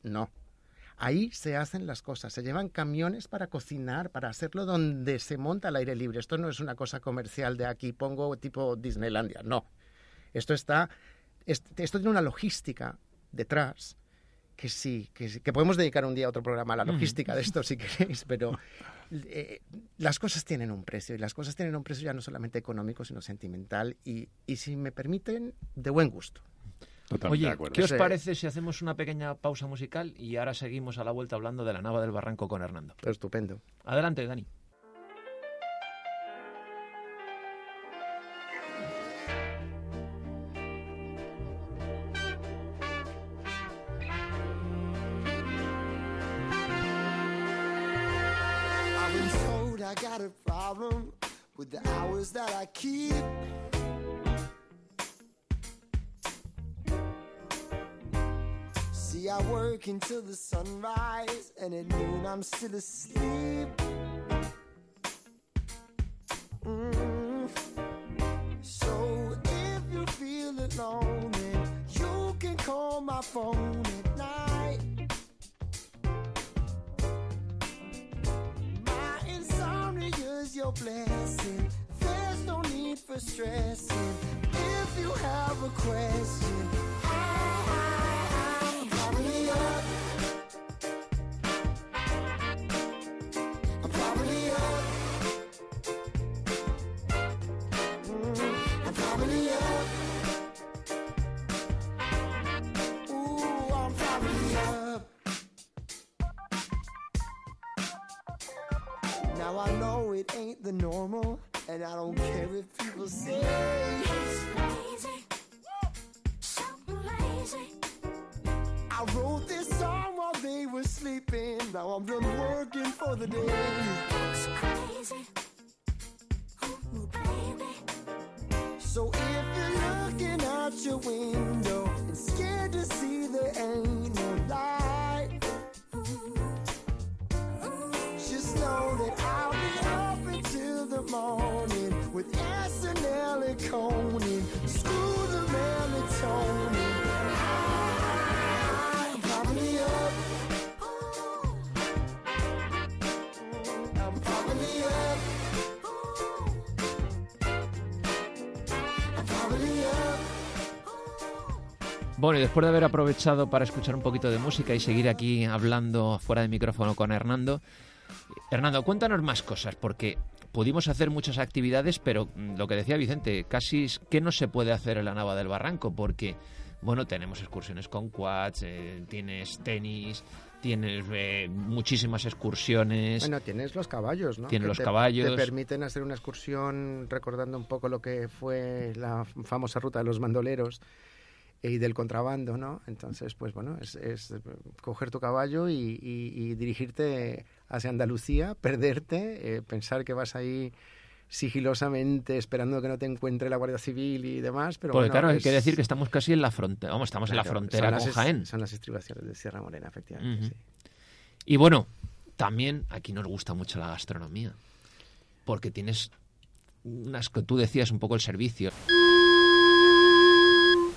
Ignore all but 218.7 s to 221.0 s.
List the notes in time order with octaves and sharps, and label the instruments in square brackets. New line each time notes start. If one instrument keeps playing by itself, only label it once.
[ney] F4 [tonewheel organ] G#6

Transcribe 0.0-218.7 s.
no. Ahí se hacen las cosas, se llevan camiones para cocinar, para hacerlo donde se monta al aire libre. Esto no es una cosa comercial de aquí pongo tipo Disneylandia, no. Esto está, es- esto tiene una logística detrás que sí, que, sí- que podemos dedicar un día a otro programa a la logística de esto si queréis, pero eh, las cosas tienen un precio y las cosas tienen un precio ya no solamente económico, sino sentimental y, y si me permiten, de buen gusto. Totalmente Oye, acuerdo. ¿qué os parece si hacemos una pequeña pausa musical y ahora seguimos a la vuelta hablando de la Nava del Barranco con Hernando? Pero estupendo. Adelante, Dani. That I keep. See, I work until the sunrise, and at noon I'm still asleep. stress. Your window and scared to see there ain't no light. Just know that I'll be up until the morning with SNL and Conan. Bueno, y después de haber aprovechado para escuchar un poquito de música y seguir aquí hablando fuera de micrófono con Hernando, Hernando, cuéntanos más cosas, porque pudimos hacer muchas actividades, pero mm, lo que decía Vicente, casi es que no se puede hacer en la Nava del Barranco, porque, bueno, tenemos excursiones con quads, eh, tienes tenis, tienes eh, muchísimas excursiones. Bueno, tienes los caballos, ¿no? Tienes Que los te- caballos. Te permiten hacer una excursión recordando un poco lo que fue la famosa ruta de los bandoleros y del contrabando, ¿no? Entonces, pues bueno, es, es, coger tu caballo y, y- y dirigirte hacia Andalucía, perderte, eh, pensar que vas ahí sigilosamente esperando que no te encuentre la Guardia Civil y demás, pero porque bueno, claro, hay que decir que estamos casi en la frontera, vamos, estamos en la frontera con las Jaén. Son las estribaciones de Sierra Morena, efectivamente, sí. Y bueno, también aquí nos gusta mucho la gastronomía, porque tienes unas que tú decías un poco el servicio.